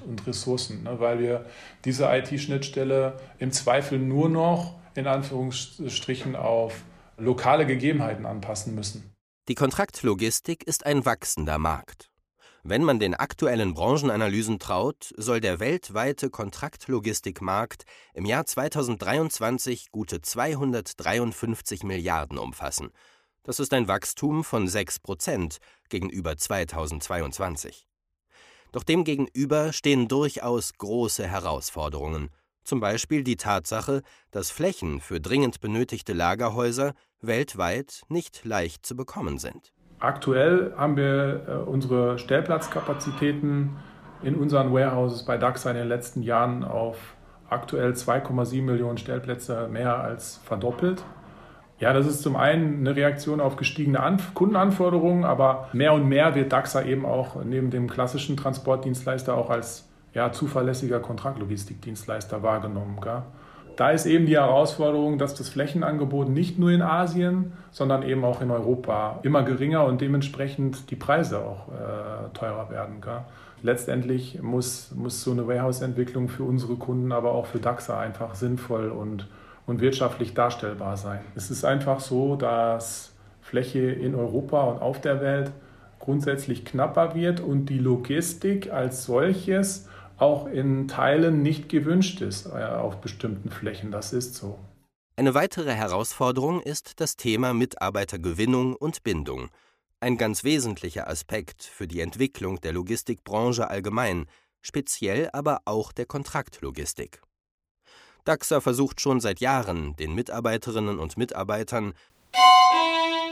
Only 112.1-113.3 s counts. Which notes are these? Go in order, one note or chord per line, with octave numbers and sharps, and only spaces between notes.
F#5 C6
E4